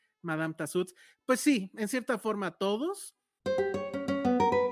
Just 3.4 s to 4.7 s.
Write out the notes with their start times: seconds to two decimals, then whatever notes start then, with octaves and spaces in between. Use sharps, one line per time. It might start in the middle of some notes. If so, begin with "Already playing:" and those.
3.46 C5
3.58 G4
3.74 C#5
3.93 C#4
4.08 C#4
4.25 B3
4.40 A#4
4.52 B4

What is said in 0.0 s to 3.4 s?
Madame Tassut. Pues sí, en cierta forma todos,